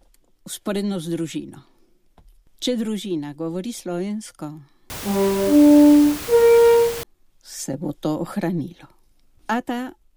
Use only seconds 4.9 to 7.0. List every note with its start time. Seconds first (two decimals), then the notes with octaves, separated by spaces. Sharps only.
5.05 G3
5.47 D4
6.29 A#4